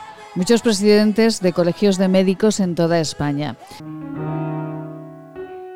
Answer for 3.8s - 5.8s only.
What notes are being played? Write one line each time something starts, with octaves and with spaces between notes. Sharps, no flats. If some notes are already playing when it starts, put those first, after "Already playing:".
Already playing: D#3
C#4
D#3 F#4
E4
F#4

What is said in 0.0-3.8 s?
muchos presidentes de colegios de médicos en toda España.